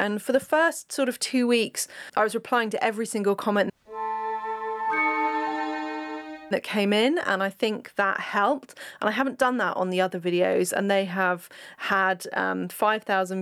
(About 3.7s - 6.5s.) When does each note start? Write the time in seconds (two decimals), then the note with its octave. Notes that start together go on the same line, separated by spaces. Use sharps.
3.89 A3 A4 C6
4.90 D#4 D#6 G6 C#7
5.47 G5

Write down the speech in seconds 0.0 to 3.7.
And for the first sort of two weeks, I was replying to every single comment